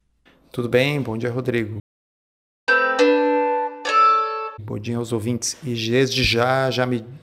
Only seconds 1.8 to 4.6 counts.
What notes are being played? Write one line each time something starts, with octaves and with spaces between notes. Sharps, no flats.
A3 C4 B4 G6
D4 B4
A4 C#5 D5